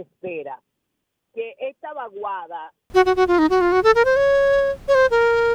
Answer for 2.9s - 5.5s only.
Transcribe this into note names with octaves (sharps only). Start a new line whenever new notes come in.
F#4
F#4
F#4
F4
D#4
F#4
F4
F#4
A4
A#4
C5
C#5
C#5
C5
A#4